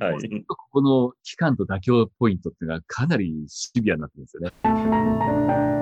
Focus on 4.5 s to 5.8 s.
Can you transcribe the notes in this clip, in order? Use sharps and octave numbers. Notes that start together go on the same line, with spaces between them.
A3 A5
A3
A#5
A3
A#5
D4
D4 G5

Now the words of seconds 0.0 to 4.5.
はい。ここの期間と妥協ポイントっていうのはかなりシビアになってるんですよね。